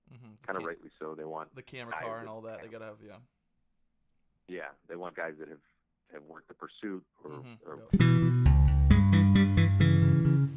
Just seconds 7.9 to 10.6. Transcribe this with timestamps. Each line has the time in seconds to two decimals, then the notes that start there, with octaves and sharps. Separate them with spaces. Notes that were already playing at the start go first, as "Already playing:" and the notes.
7.93 G3
8.00 B2 E3
8.22 B2
8.45 C#2
8.67 C#2
8.90 G2 G#3
9.12 G2 E3
9.35 G2 G3
9.57 G2 E3
9.80 C#3 E3
10.02 C#3
10.25 C#3